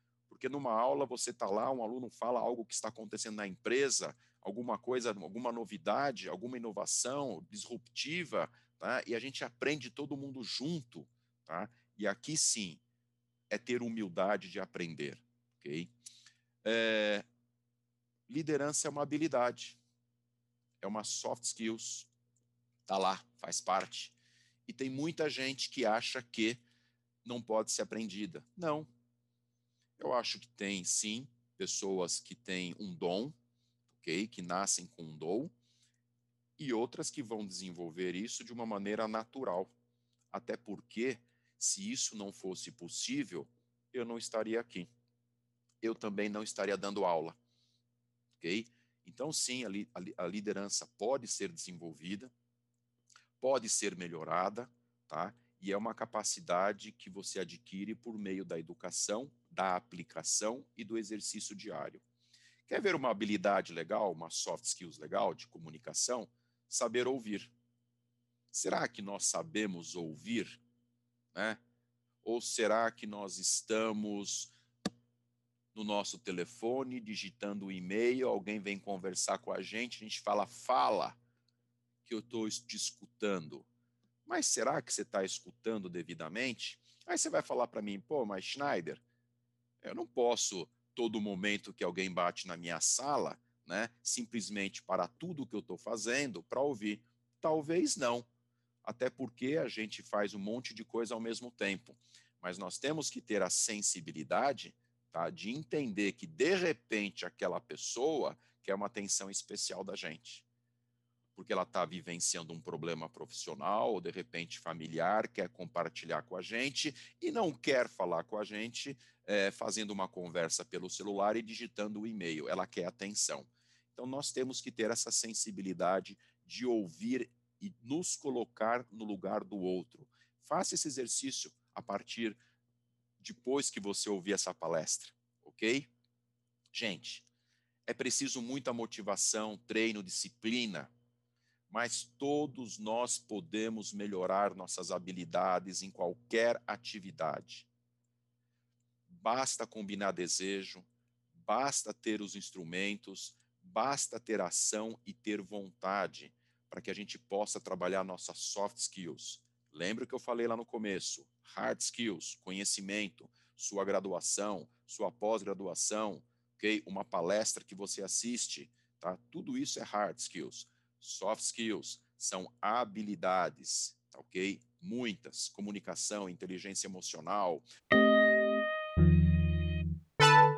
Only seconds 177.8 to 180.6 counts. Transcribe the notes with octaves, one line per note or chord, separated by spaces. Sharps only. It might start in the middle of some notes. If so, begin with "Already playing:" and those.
A3 C4 G4 D#5
E2 D#3 F3
D3 A4 B4 A5